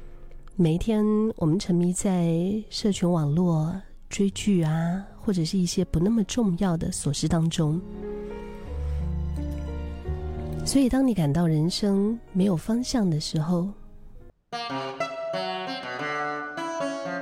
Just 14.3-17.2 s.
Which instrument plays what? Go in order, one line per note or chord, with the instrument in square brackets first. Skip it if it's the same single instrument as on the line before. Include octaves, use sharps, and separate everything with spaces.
[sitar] A#3
C3
E5
F#3
C4
B2
D3
E4
C#4
F3